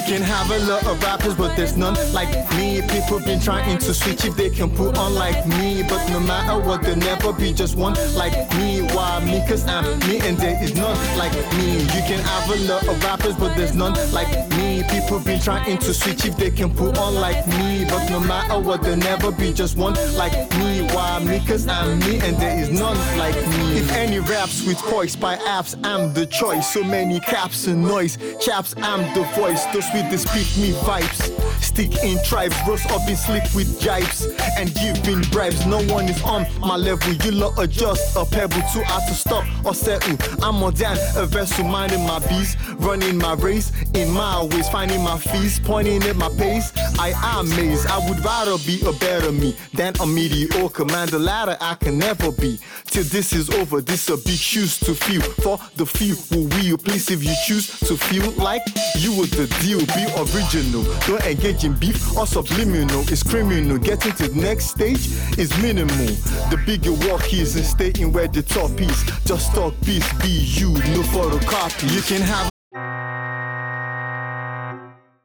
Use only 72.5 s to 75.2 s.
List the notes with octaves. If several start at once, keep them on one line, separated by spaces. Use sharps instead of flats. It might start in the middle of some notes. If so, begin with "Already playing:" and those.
B2 C4 A#6